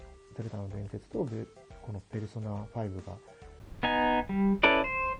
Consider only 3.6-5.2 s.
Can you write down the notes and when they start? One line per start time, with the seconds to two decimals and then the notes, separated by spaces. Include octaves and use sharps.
3.83 B3 D#4 G#5
4.29 G3
4.63 C#4 E4 A4 B4 D5
4.84 C5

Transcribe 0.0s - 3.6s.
ゼルダの伝説と このペルソナ5が